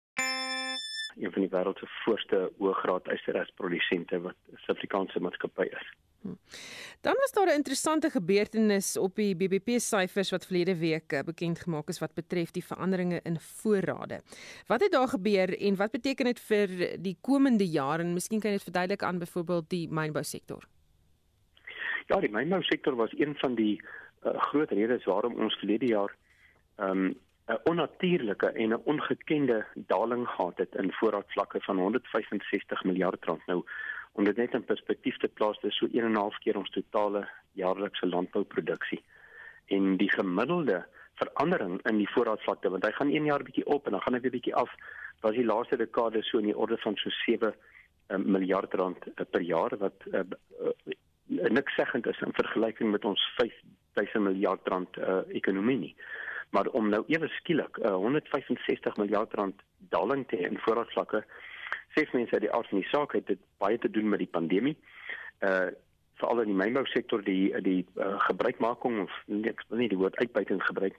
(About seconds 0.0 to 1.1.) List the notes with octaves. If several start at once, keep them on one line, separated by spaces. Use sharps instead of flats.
C4 A6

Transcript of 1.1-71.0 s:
een van die wêreld se voorste hoëgraad ystererts produsente wat 'n Suid-Afrikaanse maatskappy is. Dan was daar 'n interessante gebeurtenis op die BBP syfers wat verlede week eh, bekend gemaak is wat betref die veranderinge in voorrade. Wat het daar gebeur en wat beteken dit vir die komende jaar en miskien kan jy dit verduidelik aan byvoorbeeld die mynbou sektor? Ja, die mynbou sektor was een van die uh, groot redes waarom ons verlede jaar ehm, 'n um, onnatuurlike en 'n ongekende daling gehad het in voorraadvlakke van 165 miljard rand. Nou om dit net in perspektief te plaas, dis so 1.5 keer ons totale jaarlikse landbouproduksie. En die gemiddelde verandering in die voorraadvlakte, want hy gaan een jaar bietjie op en dan gaan hy weer bietjie af, was die laaste dekade so in die orde van so 7 uh, eh, miljard rand uh, per jaar wat uh, uh, niks seggend is in vergelyking met ons 5000 miljard rand uh, ekonomie nie. Maar om nou ewe skielik uh, 165 miljard rand daling te hê in voorraadvlakke sê mense uit die aard van die saak het dit baie te doen met die pandemie. Uh veral in die mynbou sektor die die uh, gebruikmaking of nee, ek wil nie die woord uitbuiting gebruik